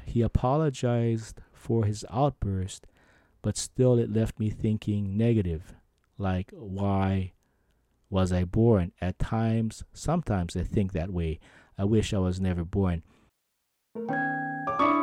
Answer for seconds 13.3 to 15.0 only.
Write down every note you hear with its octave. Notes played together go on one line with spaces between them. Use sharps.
A3 A#4
D#3 B3 C#4 G5 G#6
C#5 D6
D4 E4 C#6 D#6